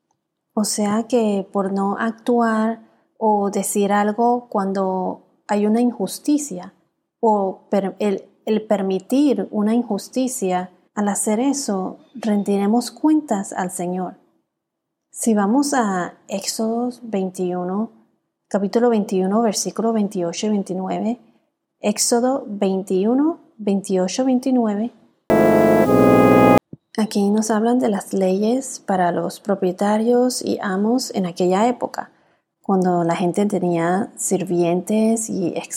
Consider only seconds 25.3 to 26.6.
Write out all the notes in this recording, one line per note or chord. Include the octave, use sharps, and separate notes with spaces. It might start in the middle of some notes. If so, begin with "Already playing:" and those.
Already playing: G#1 G#2 F3 A3 E4
B1 A2 G#3 C4 G#4